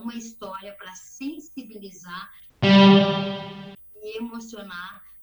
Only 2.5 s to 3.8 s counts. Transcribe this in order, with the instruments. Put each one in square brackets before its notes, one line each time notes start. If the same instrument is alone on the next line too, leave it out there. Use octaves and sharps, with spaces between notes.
[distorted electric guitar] G3